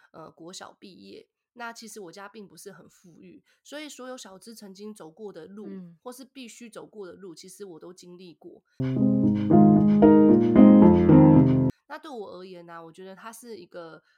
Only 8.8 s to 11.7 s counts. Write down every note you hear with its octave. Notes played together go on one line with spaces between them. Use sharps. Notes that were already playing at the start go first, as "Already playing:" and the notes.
Already playing: C3
G#3 C4
G#2
D#3 G#3 F4
G#3
D#4 A#4
A#2
G#3 C4 D#4
F2
D#3 C4
C3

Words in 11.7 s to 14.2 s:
那对我而言呢、啊，我觉得它是一个。